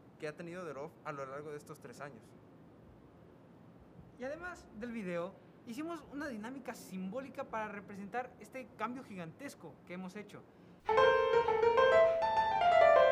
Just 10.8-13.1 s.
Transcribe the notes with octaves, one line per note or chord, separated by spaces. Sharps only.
A4
C5
A#4
A#4
A4
A#4
C5
E5
A5
A5
G5
F5
E5
D5
C5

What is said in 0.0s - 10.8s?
que ha tenido Derov a lo largo de estos tres años. Y además del video, hicimos una dinámica simbólica para representar este cambio gigantesco que hemos hecho